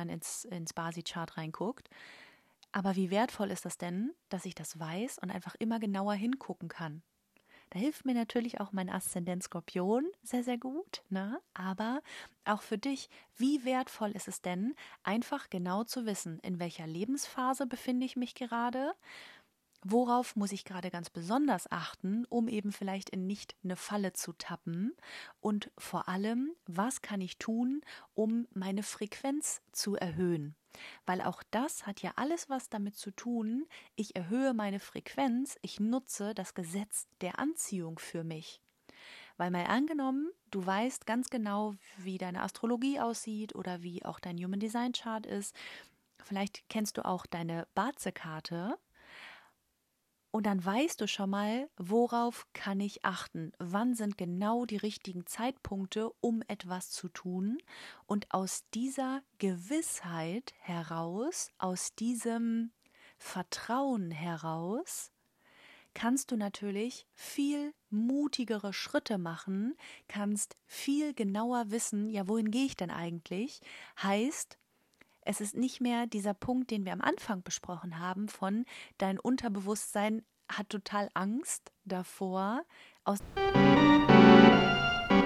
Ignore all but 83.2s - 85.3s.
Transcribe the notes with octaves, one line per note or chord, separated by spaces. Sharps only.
G4
C#3 G3 B3
D4 A#5
C#3 G3 A3 B3 F#4
F5
G3 B3 C#4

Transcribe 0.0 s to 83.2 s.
man ins, ins Basi-Chart reinguckt. Aber wie wertvoll ist das denn, dass ich das weiß und einfach immer genauer hingucken kann? Da hilft mir natürlich auch mein Aszendent Skorpion sehr, sehr gut, ne? Aber auch für dich, wie wertvoll ist es denn, einfach genau zu wissen, in welcher Lebensphase befinde ich mich gerade? Worauf muss ich gerade ganz besonders achten, um eben vielleicht in nicht eine Falle zu tappen? Und vor allem, was kann ich tun, um meine Frequenz zu erhöhen? Weil auch das hat ja alles was damit zu tun, ich erhöhe meine Frequenz, ich nutze das Gesetz der Anziehung für mich. Weil mal angenommen, du weißt ganz genau, wie deine Astrologie aussieht oder wie auch dein Human Design Chart ist. Vielleicht kennst du auch deine Baze-Karte und dann weißt du schon mal, worauf kann ich achten? Wann sind genau die richtigen Zeitpunkte, um etwas zu tun? Und aus dieser Gewissheit heraus, aus diesem Vertrauen heraus, kannst du natürlich viel mutigere Schritte machen, kannst viel genauer wissen, ja, wohin gehe ich denn eigentlich? Heißt, es ist nicht mehr dieser Punkt, den wir am Anfang besprochen haben, von dein Unterbewusstsein hat total Angst davor, aus